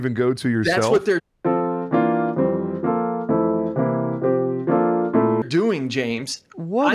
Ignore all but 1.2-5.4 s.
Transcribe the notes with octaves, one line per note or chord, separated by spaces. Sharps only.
F3 C4 F4 A4
E3 A#3 D4 F4
F2 E3 G3 C4
F3 A#3 F4 A4
F2 E3 A3 E4 A4
C3 E3 A#3 E4
C3 F3 C4 G4
F3 A#3 D4 F4 A4
A#2 A3 E4 A4